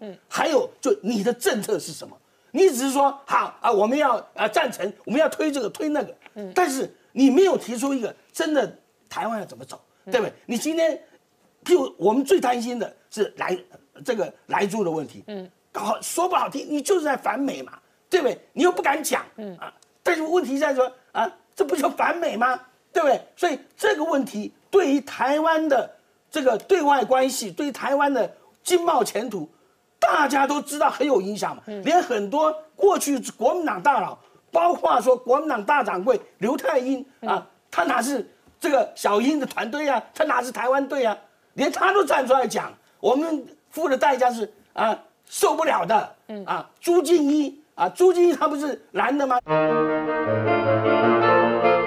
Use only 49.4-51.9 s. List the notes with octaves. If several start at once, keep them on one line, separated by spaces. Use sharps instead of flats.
D#3
A#3 D#4
D#3
A#3 D#4
A2
A3 D4 F4
A2
A3 D4 F4
A#2
F3 A#3 F4 A4
A#2
F3 A#3 F4 A4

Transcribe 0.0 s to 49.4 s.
嗯，还有就你的政策是什么？你只是说好啊，我们要啊赞成，我们要推这个推那个，嗯，但是你没有提出一个真的台湾要怎么走，对不对？你今天，譬如我们最担心的是来这个来住的问题，嗯，搞说不好听，你就是在反美嘛，对不对？你又不敢讲，嗯啊，但是问题在说啊，这不就反美吗？对不对？所以这个问题对于台湾的这个对外关系，对于台湾的经贸前途。大家都知道很有影响嘛，连很多过去国民党大佬，包括说国民党大掌柜刘太英啊，他哪是这个小英的团队啊，他哪是台湾队啊，连他都站出来讲，我们付的代价是啊受不了的，啊朱静一啊朱静一他不是蓝的吗？